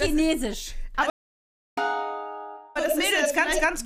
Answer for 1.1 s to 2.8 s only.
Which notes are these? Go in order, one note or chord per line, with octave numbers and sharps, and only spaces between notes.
D#4 G#4 F5 F#5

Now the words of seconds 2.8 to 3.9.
also, das Mädels, ist, äh, ganz, ganz